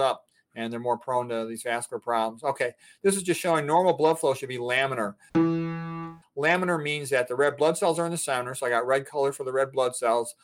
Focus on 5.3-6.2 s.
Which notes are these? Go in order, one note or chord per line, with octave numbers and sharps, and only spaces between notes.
E3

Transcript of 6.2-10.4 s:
Laminar means that the red blood cells are in the center, so I got red color for the red blood cells.